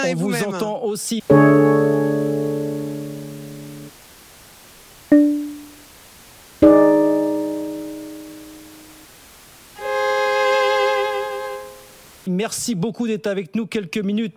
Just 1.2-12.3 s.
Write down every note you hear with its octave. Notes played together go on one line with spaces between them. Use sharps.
D3 A3 D4 G#4 A4 C#5
D4
D#4 G#4 D5
G#4 C5